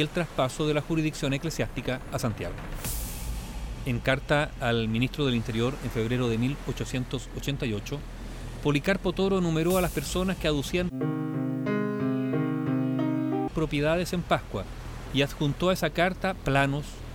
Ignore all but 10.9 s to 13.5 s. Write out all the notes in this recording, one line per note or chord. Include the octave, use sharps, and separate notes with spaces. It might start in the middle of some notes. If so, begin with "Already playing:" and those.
Already playing: C3
D#3
C3
G#3
C3
D#3
C3
D#4
G4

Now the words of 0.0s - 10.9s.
el traspaso de la jurisdicción eclesiástica a Santiago. En carta al ministro del Interior en febrero de 1888, Policarpo Toro numeró a las personas que aducían